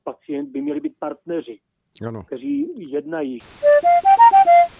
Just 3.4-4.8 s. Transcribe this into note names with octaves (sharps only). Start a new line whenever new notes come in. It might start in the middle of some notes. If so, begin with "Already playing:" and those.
D5
F5
G5
A#5
G5
F5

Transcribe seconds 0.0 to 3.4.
pacient by měli být partneři, ano. kteří jednají,